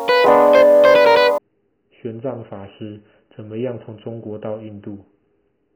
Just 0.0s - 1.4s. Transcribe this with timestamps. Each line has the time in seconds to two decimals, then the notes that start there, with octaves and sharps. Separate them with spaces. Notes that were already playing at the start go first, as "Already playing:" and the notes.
Already playing: A#3 C#4
0.09 B4
0.24 G#3 B3 D4
0.55 C5
0.85 C5
0.95 B4
1.06 A#4
1.17 B4